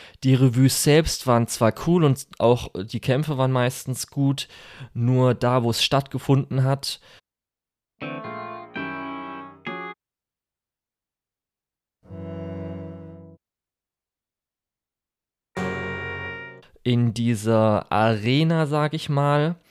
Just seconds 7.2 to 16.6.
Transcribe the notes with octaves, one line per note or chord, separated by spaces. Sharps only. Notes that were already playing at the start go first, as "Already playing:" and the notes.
D3 E3 A3 C4
A#1 G#3 F4 G6
F#2 D#3 G3 C#4 E4 G5
F3 C#4 F#4 G#4 D6
F#2 E3
F#1 F#2 C3 F#3 F#4 G4 A#4